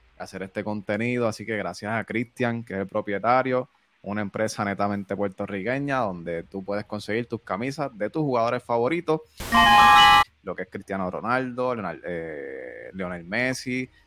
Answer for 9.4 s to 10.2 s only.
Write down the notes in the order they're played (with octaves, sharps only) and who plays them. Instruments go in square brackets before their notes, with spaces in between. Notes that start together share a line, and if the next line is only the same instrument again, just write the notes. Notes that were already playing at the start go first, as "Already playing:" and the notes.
[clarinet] A#3 [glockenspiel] A5 C6 A#6
[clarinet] G#5
[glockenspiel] D6 E6
E6 B6 F#7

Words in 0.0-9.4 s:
hacer este contenido. Así que gracias a Cristian, que es el propietario, una empresa netamente puertorriqueña donde tú puedes conseguir tus camisas de tus jugadores favoritos,